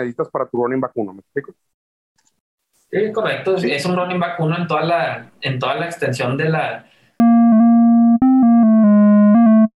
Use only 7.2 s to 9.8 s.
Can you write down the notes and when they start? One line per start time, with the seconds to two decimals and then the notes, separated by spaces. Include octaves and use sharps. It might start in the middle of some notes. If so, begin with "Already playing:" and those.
Already playing: A#3
7.52 A3
7.60 A#3
8.22 C4
8.43 A#3
8.63 A3
8.84 G#3
9.35 A#3
9.46 A3